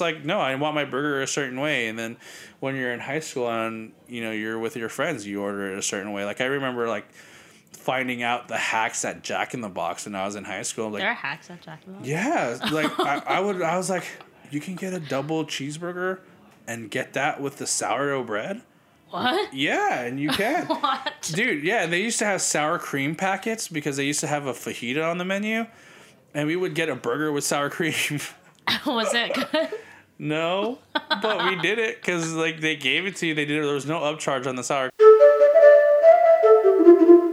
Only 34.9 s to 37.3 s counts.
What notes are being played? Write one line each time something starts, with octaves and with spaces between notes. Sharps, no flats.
A4
D5
D5
E5
D5
E5
F5
E5
A4
G4
E4
F4
E4
F4